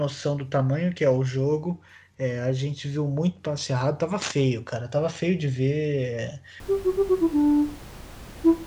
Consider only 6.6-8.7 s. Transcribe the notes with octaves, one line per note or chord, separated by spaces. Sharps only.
G4
F#4
G4
F#4
E4
D4
E4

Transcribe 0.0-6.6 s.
noção do tamanho que é o jogo. É, a gente viu muito passe errado, tava feio, cara, tava feio de ver